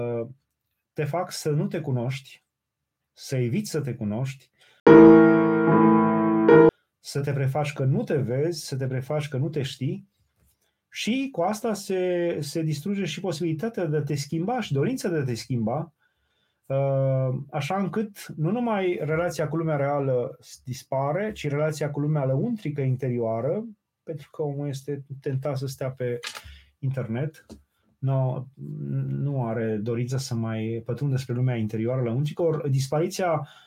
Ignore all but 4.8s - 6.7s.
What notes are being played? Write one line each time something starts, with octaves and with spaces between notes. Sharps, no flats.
A2 E3 A#4
A2 E3
E3 A#4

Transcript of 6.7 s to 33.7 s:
să te prefaci că nu te vezi, să te prefaci că nu te știi. Și cu asta se, se distruge și posibilitatea de a te schimba și dorința de a te schimba, uh, așa încât nu numai relația cu lumea reală dispare, ci relația cu lumea lăuntrică interioară, pentru că omul este tentat să stea pe internet, nu, nu are dorința să mai pătrundă spre lumea interioară lăuntrică, ori dispariția